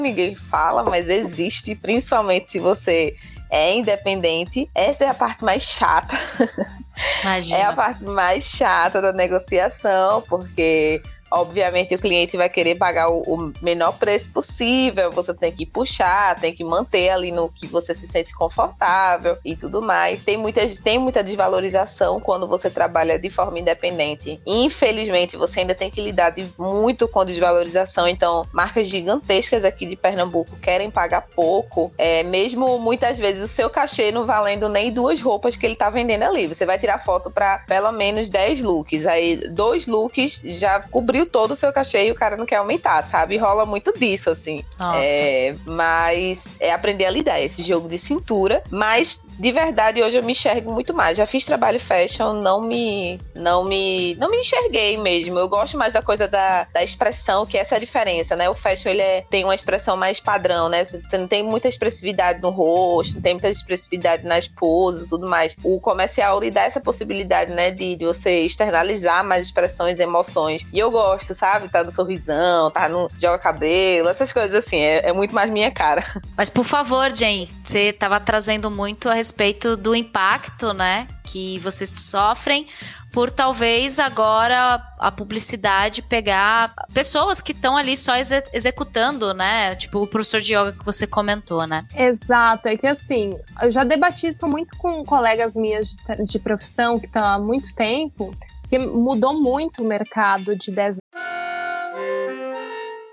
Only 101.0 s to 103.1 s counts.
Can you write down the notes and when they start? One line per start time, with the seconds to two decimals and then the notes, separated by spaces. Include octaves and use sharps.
101.15 F4 F#5
101.93 G3 C5
102.27 C4
102.54 A4 A#5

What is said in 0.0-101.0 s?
ninguém fala, mas existe, principalmente se você é independente. Essa é a parte mais chata. Imagina. É a parte mais chata da negociação, porque obviamente o cliente vai querer pagar o, o, menor preço possível, você tem que puxar, tem que manter ali no que você se sente confortável e tudo mais. Tem muita, tem muita desvalorização quando você trabalha de forma independente. Infelizmente, você ainda tem que lidar de, muito com desvalorização, então marcas gigantescas aqui de Pernambuco querem pagar pouco, é, mesmo muitas vezes o seu cachê não valendo nem duas roupas que ele tá vendendo ali. Você vai tirar foto para pelo menos 10 looks. Aí, dois looks já cobriu todo o seu cachê e o cara não quer aumentar, sabe? Rola muito disso, assim. Nossa. É, mas é aprender a lidar esse jogo de cintura. Mas, de verdade, hoje eu me enxergo muito mais. Já fiz trabalho fashion, não me. Não me. Não me enxerguei mesmo. Eu gosto mais da coisa da, da expressão, que essa é a diferença, né? O fashion, ele é, tem uma expressão mais padrão, né? Você não tem muita expressividade no rosto, não tem muita expressividade nas poses tudo mais. O comercial lhe dá essa possibilidade, né, de, de, você externalizar mais expressões, emoções. E eu gosto, sabe? Tá no sorrisão, tá no joga cabelo, essas coisas assim. É, é muito mais minha cara. Mas por favor, Jane, você tava trazendo muito a respeito do impacto, né, que vocês sofrem por talvez agora a publicidade pegar pessoas que estão ali só ex executando, né? Tipo o professor de yoga que você comentou, né? Exato, é que assim, eu já debati isso muito com colegas minhas de, de profissão que estão há muito tempo porque mudou muito o mercado de 10